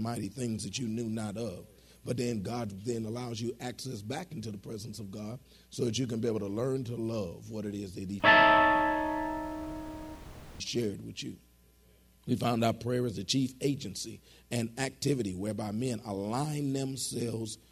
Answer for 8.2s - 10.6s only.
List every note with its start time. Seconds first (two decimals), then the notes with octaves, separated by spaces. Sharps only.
8.24 D#4 C#5 E5 G#5 A5